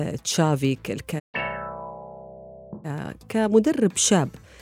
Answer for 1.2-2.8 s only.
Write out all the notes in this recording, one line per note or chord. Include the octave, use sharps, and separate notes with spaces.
C2 E3 A3 A4 C#5 A#5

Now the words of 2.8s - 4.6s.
كمدرب شاب